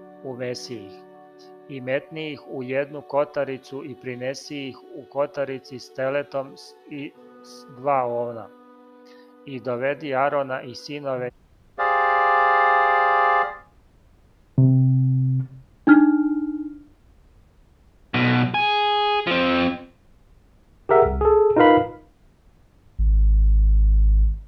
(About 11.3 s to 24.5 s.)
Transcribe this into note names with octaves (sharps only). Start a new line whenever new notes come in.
G4 G#4 C5 D5 F5
C3
D4 D#4 F6
B1 B2
G#4
F3 C4
G4 G#4 A#4 E5 F#5
C2
G#4 A4
D#4 F4 A#4 B4 F5 B5
G#1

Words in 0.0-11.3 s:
umesi ih. I metni ih u jednu kotaricu i prinesi ih u kotarici s teletom i dva ovna. I dovedi Arona i sinove